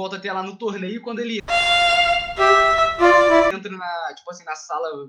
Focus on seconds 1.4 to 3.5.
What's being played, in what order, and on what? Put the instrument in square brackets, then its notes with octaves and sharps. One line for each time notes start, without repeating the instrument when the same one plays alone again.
[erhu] F5
[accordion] G4 [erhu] E5
[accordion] F4 [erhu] D5
[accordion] E4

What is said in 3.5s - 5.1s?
entra na, tipo assim, na sala